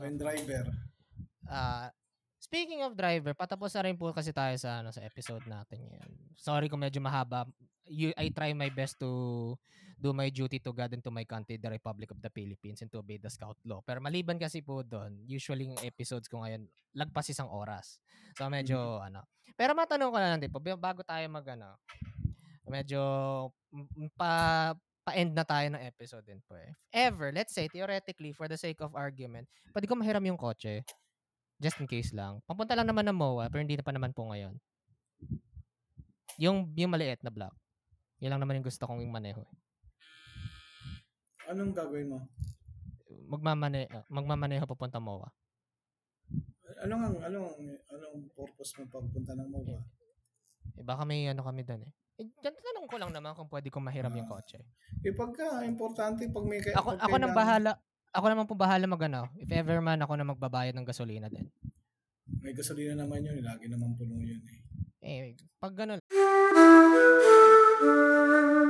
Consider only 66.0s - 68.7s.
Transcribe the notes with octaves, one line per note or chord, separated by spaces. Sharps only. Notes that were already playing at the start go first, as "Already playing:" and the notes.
G4
E4
B4
A4
D4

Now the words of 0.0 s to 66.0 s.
So, of driver. Ah, speaking of driver, patapos na rin po kasi tayo sa ano sa episode natin ngayon. Sorry kung medyo mahaba. You, I try my best to do my duty to God and to my country, the Republic of the Philippines, and to obey the Scout Law. Pero maliban kasi po doon, usually yung episodes ko ngayon, lagpas isang oras. So medyo ano. Pero matanong ko na lang din po, bago tayo mag ano, medyo pa pa-end na tayo ng episode din po eh. Ever, let's say, theoretically, for the sake of argument, pwede ko mahiram yung kotse. Just in case lang. Papunta lang naman ng MOA, pero hindi na pa naman po ngayon. Yung, yung maliit na block. Yun lang naman yung gusto kong maneho. eh. Anong gagawin mo? Magmamane, uh, magmamaneho papunta MOA. Anong anong anong purpose mo pagpunta ng MOBA? Eh, baka may ano kami doon eh. Eh, tanong ko lang naman kung pwede kong mahiram yung kotse. Eh pagka importante pag may Ako, pag ako nang bahala. Ako naman po bahala mag ano. If ever man, ako na magbabayad ng gasolina din. May gasolina naman yun, eh, lagi naman puno yun eh. Eh, pag gano'n